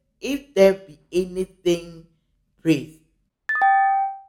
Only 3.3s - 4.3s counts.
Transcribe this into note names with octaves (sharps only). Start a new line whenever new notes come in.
A6
D#6
G5